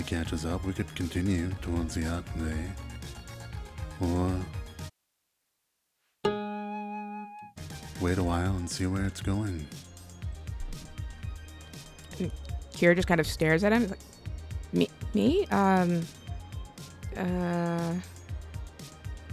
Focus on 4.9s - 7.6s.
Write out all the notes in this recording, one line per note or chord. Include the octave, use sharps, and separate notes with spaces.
G#3 G#4 G#5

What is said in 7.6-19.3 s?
wait a while and see where it's going. Kira just kind of stares at him. He's like, me? Me? Um. Uh.